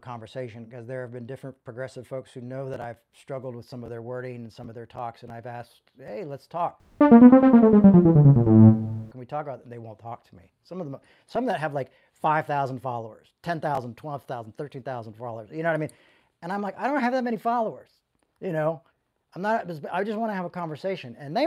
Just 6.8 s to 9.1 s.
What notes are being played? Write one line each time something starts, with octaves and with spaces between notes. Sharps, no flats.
D4
A#3
B3
C4
C4
A#3
A3
G#3
G3
F3
E3
D3
C#3
A#2
A2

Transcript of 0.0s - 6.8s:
conversation because there have been different progressive folks who know that I've struggled with some of their wording and some of their talks, and I've asked, "Hey, let's talk.